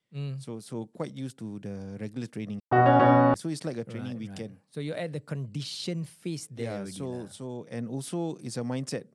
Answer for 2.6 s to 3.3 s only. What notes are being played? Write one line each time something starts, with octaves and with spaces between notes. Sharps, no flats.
B2 F#4
C#4
B2 C#4